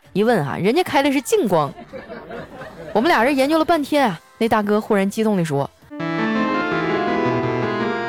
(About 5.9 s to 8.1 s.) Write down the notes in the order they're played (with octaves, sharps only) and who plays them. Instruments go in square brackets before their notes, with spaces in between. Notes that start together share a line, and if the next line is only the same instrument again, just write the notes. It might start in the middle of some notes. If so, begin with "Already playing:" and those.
Already playing: [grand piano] D4
[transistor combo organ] E3
A3
[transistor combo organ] C4 [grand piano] D#4
[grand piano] G#4
[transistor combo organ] F4
[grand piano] A4
[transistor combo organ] E3 [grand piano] G4
[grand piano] F#4
[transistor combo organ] G#3
[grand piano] F4
[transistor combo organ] B3 [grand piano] E4
[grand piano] G4
F#4
[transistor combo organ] B2
[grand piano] G#4
[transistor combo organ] B2 [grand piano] A4
[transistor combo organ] G#3 [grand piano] G4
[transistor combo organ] A#3 [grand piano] F4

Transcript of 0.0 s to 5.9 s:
一问哈，人家开的是近光。我们俩人研究了半天啊，那大哥忽然激动地说